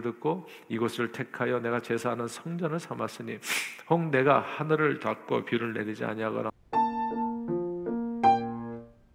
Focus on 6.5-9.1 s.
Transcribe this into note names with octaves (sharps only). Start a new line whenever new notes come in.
A#3 A5
A#3
F3
A#3
A#2 G5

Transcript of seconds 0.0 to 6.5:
듣고 이곳을 택하여 내가 제사하는 성전을 삼았으니 혹 내가 하늘을 닫고 비를 내리지 아니하거나